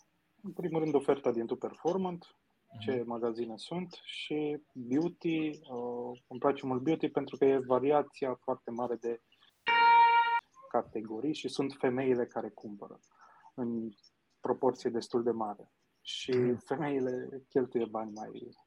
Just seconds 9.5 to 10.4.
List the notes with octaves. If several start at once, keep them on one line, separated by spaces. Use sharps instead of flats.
A#4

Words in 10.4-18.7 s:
categorii și sunt femeile care cumpără în proporție destul de mare. Și mhm. femeile cheltuie bani mai,